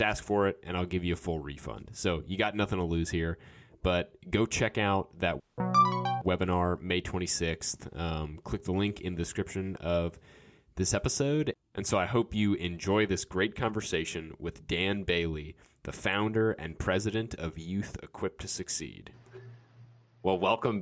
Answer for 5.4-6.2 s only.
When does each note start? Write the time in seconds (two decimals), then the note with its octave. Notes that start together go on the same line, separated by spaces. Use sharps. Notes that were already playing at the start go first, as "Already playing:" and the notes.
5.58 B2 F#3
5.74 D6
5.85 B5
5.92 C#6
6.05 G5